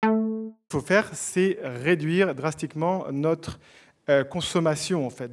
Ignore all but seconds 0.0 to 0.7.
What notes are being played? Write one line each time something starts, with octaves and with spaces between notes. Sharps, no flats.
A3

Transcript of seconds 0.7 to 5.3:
faut faire, c'est réduire drastiquement notre euh, consommation en fait.